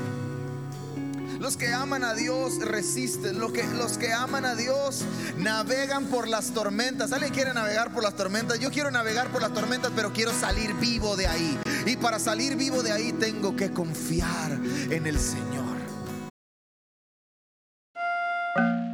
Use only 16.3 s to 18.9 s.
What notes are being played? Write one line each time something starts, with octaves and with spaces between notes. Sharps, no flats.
F5
F3 A#3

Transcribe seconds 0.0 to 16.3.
Los que aman a Dios resisten. Los que, los que aman a Dios navegan por las tormentas. ¿Alguien quiere navegar por las tormentas? Yo quiero navegar por las tormentas, pero quiero salir vivo de ahí. Y para salir vivo de ahí tengo que confiar en el Señor.